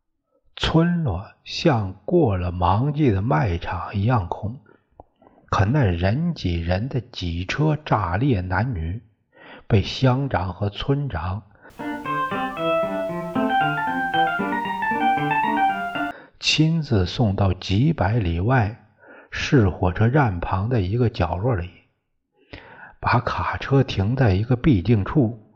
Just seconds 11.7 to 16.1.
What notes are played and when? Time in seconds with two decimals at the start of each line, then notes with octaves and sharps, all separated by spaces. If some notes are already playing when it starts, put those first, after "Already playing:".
11.79 A#3 D4
12.05 D3 C5
12.31 G3 C4 D5
12.57 E3 E5
12.83 G3 D4
13.09 F3
13.35 A3 C4
13.50 G5
13.61 D3 F5
13.77 A5
13.87 F3 C4 G5
14.14 E3 G5
14.27 F5
14.39 G3 A#3 D4
14.52 A#5
14.65 G3 A#5
14.82 A5
14.91 A#3 D4
15.01 G5
15.17 D3 G5
15.31 A5
15.43 A3 D4 A#5
15.57 G5
15.69 G3 F5
15.95 D4 F5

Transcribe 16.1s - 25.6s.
亲自送到几百里外市火车站旁的一个角落里。把卡车停在一个必经处，